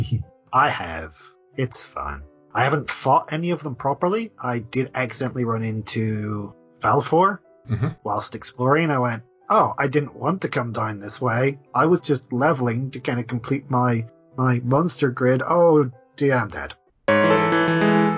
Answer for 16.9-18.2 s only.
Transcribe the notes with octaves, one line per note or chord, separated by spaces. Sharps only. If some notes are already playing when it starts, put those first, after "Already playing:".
G#2 C#5
E3
A4
E3
E3
E3
G#3